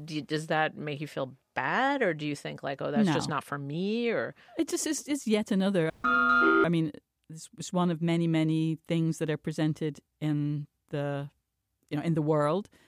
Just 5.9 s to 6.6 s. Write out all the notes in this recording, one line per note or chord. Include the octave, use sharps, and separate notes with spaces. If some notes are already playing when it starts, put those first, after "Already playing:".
B3 D#6 F6
D#6 F6
E4 G4